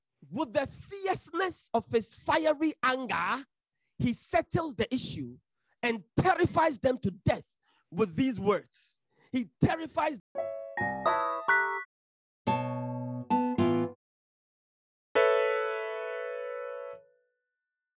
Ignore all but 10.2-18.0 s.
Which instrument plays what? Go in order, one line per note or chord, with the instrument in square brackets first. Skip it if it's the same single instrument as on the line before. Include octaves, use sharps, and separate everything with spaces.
[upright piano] C#5 E5
[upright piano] C2 G#5 [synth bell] A#6
[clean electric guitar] E4 B4 C#5 [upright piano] E5 A5 [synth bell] D#6
[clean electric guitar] G4 A4 A#5 [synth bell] C#6 F#6 B6
[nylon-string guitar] B2 C#5 A5
B3 A5
A2 E3 B3 F4
[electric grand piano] A4 B4 C#5 E5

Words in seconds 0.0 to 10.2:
with the fierceness of his fiery anger, he settles the issue and terrifies them to death with these words. He terrifies